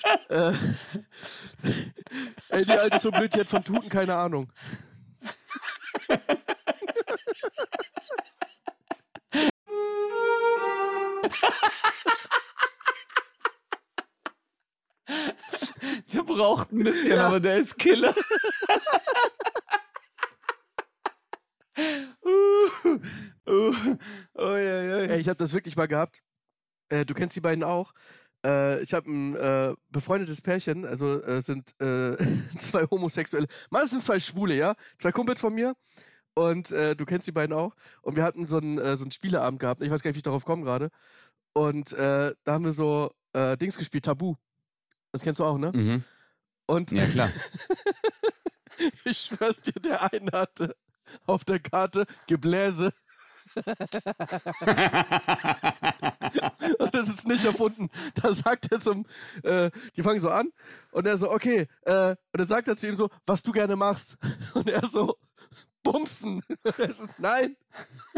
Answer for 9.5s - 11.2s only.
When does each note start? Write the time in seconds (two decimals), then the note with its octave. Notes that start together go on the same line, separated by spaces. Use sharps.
9.70 G#4
10.13 A#4
10.59 G4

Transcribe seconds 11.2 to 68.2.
Braucht ein bisschen, aber der ist Killer. uh, uh, oh, ja, ja. Ey, ich habe das wirklich mal gehabt. Äh, du kennst die beiden auch. Äh, ich habe ein äh, befreundetes Pärchen, also äh, sind äh, zwei Homosexuelle. Mann, das sind zwei Schwule, ja? Zwei Kumpels von mir. Und äh, du kennst die beiden auch. Und wir hatten so einen, so einen Spieleabend gehabt. Ich weiß gar nicht, wie ich darauf komme gerade. Und da haben wir so Dings gespielt, Tabu. Das kennst du auch, ne? Mhm. Und Ja, klar. ich schwör's dir, der eine hatte auf der Karte Gebläse. Und das ist nicht erfunden. Da sagt er zum, äh, die fangen so an und er so, okay, äh, und dann sagt er zu ihm so, was du gerne machst. Und er so, bumsen. Und er so, nein,